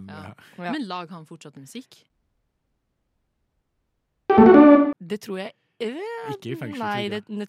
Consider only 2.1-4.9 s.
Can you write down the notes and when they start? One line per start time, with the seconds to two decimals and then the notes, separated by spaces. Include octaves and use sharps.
4.30 G4
4.38 A3
4.46 F#4
4.54 D4